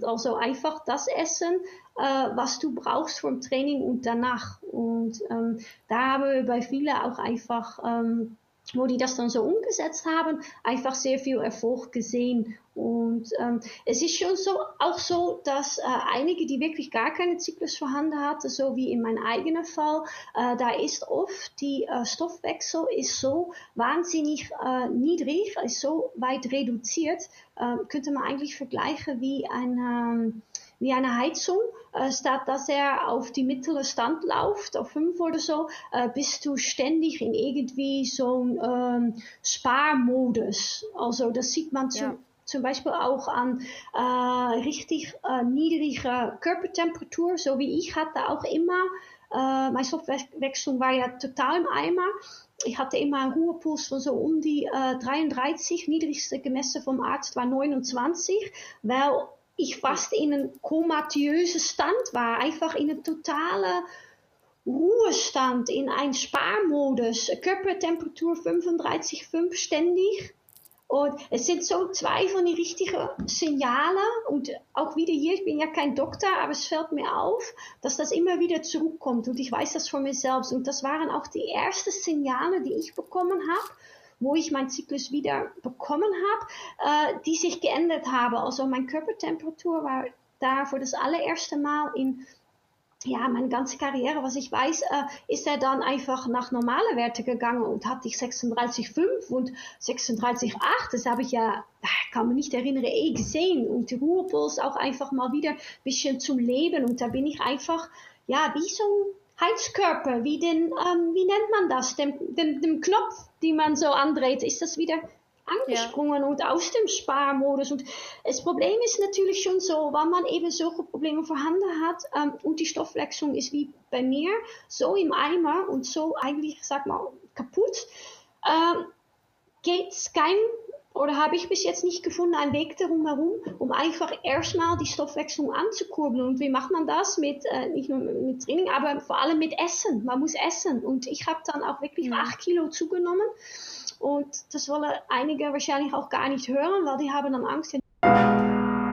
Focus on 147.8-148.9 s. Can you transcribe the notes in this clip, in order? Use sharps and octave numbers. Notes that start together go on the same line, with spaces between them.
C2 B2 G#3 F5